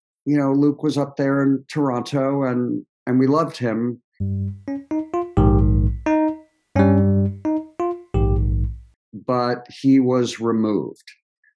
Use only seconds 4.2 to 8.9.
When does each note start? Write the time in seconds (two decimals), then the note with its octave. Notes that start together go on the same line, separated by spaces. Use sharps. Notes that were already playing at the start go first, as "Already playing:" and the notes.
Already playing: G2 G3
4.68 C#4
4.91 D#4
5.14 F4
5.37 A#1 G#2 D#3 G4
6.06 D#4
6.76 G2 G3 C#4
7.45 D#4
7.80 F4
8.14 A#1 G#2 D#3 G4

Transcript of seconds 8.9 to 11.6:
but he was removed.